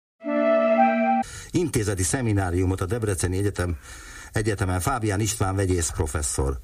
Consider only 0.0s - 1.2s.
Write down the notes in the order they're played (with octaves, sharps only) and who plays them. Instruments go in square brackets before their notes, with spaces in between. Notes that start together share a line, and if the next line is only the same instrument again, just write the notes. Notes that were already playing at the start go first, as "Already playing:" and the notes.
[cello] A#3 [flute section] D4 [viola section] E5
[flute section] G5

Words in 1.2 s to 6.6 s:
intézeti szemináriumot a Debreceni Egyetem Egyetemen Fábián István vegyész professzor.